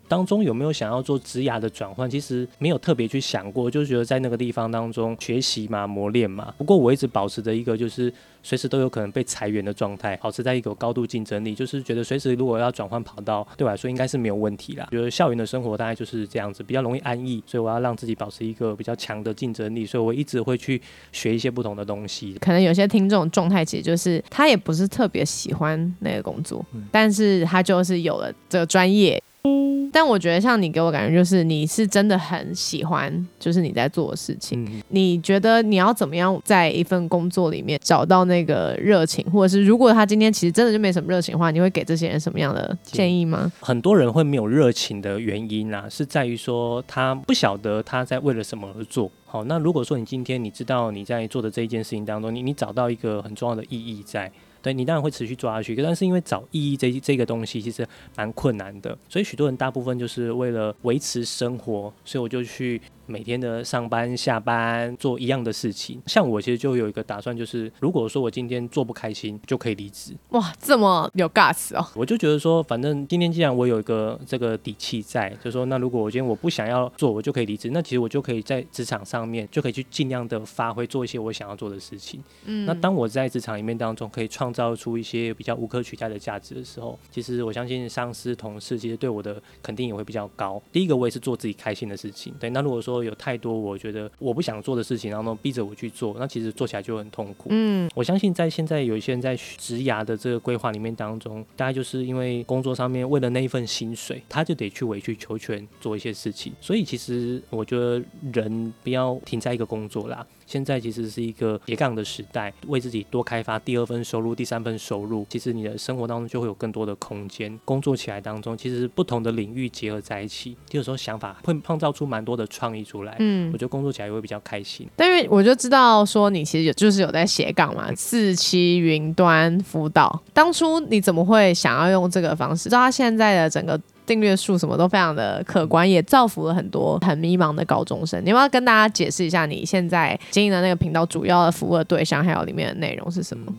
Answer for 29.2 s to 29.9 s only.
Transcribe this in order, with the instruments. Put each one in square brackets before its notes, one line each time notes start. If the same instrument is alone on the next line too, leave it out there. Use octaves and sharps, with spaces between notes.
[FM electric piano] C#4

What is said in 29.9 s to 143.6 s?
但我觉得像你给我感觉就是你是真的很喜欢，就是你在做的事情。你觉得你要怎么样在一份工作里面找到那个热？情，或者是如果他今天其实真的就没什么热情的话，你会给这些人什么样的建议吗？很多人会没有热情的原因啊，是在于说他不晓得他在为了什么而做。好，那如果说你今天你知道你在做的这一件事情当中，你你找到一个很重要的意义在，对你当然会持续抓下去。但是因为找意义这这个东西其实蛮困难的，所以许多人大部分就是为了维持生活，所以我就去。每天的上班下班做一样的事情，像我其实就有一个打算，就是如果说我今天做不开心，就可以离职。哇，这么有 gas 哦！我就觉得说，反正今天既然我有一个这个底气在，就说那如果我今天我不想要做，我就可以离职。那其实我就可以在职场上面就可以去尽量的发挥，做一些我想要做的事情。嗯，那当我在职场里面当中可以创造出一些比较无可取代的价值的时候，其实我相信上司同事其实对我的肯定也会比较高。第一个，我也是做自己开心的事情。对，那如果说有太多我觉得我不想做的事情，然后逼着我去做，那其实做起来就很痛苦。嗯，我相信在现在有一些人在职涯的这个规划里面当中，大概就是因为工作上面为了那一份薪水，他就得去委曲求全做一些事情。所以其实我觉得人不要停在一个工作啦。现在其实是一个斜杠的时代，为自己多开发第二份收入、第三份收入，其实你的生活当中就会有更多的空间。工作起来当中，其实不同的领域结合在一起，有时候想法会创造出蛮多的创意出来，嗯，我觉得工作起来也会比较开心。但因为我就知道说你其实有就是有在斜杠嘛，四期云端辅导，当初你怎么会想要用这个方式？知道他现在的整个。订阅数什么都非常的可观，也造福了很多很迷茫的高中生。你要不要跟大家解释一下你现在经营的那个频道主要的服务的对象，还有里面的内容是什么？